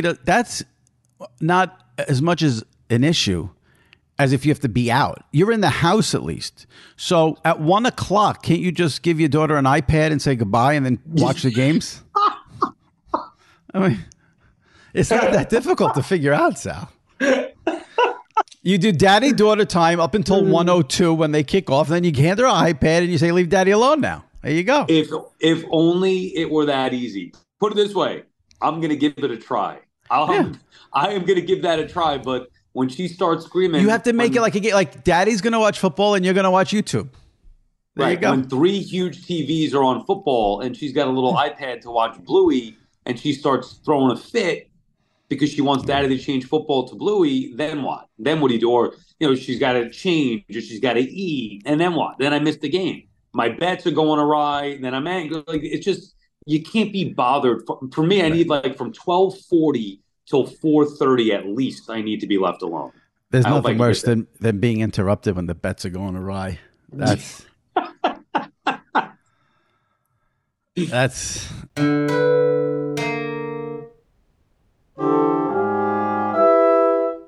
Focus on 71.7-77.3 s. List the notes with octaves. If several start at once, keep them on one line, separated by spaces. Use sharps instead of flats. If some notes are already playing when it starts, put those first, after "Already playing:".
D3
B4
A#3
D3 E3 E4 G4 A4 C5
G#2 G3 F#4 G4 F5 G#5
E4 G4 B4 E5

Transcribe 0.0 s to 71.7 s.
that's not as much as an issue as if you have to be out. You're in the house at least. So at one o'clock, can't you just give your daughter an iPad and say goodbye and then watch the games? I mean, it's not that difficult to figure out, Sal. You do daddy daughter time up until mm. 102 when they kick off, then you hand her an iPad and you say, Leave daddy alone now. There you go. If if only it were that easy. Put it this way, I'm gonna give it a try. I'll, Yeah. I am gonna give that a try, but when she starts screaming, You have to make when- it like a game. Like daddy's going to watch football and you're going to watch YouTube. There right, you. When three huge TVs are on football and she's got a little iPad to watch Bluey and she starts throwing a fit because she wants daddy to change football to Bluey, then what? Then what do you do? Or, you know, she's got to change or she's got to eat. And then what? Then I missed the game. My bets are going awry. Then I'm angry. Like, it's just, you can't be bothered. For, for me, I need like from 1240 till 430 at least, I need to be left alone. There's I nothing worse than, than being interrupted when the bets are going awry. That's that's.